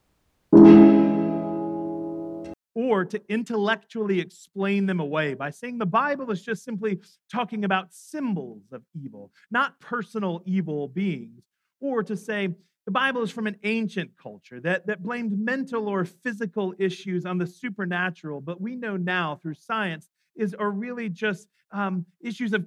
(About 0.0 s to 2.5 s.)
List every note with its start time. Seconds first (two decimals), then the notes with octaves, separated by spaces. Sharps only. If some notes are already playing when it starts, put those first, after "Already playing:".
0.52 E3 G#3 C#4 E4